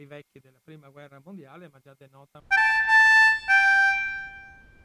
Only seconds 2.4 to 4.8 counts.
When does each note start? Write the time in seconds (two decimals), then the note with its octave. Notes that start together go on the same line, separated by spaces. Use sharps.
2.51 G5
2.57 A5
2.88 A5
3.49 G5